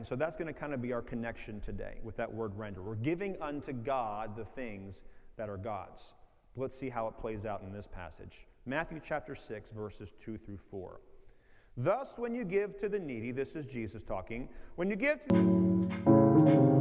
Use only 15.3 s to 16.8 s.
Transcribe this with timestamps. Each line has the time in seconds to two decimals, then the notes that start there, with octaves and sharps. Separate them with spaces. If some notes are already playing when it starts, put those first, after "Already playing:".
Already playing: F#2 A2
16.06 A2 C#3
16.35 D#3
16.46 C#3
16.56 C3